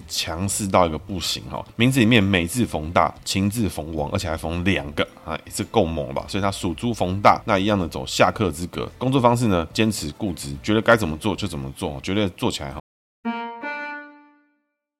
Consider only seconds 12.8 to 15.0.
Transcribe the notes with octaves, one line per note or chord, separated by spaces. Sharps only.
A#3
D4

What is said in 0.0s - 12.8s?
强势到一个不行哈。名字里面美字逢大，情字逢王，而且还逢两个啊，也是够猛了吧？所以他属猪逢大，那一样的走下克之格。工作方式呢，坚持固执，觉得该怎么做就怎么做，绝对做起来哈。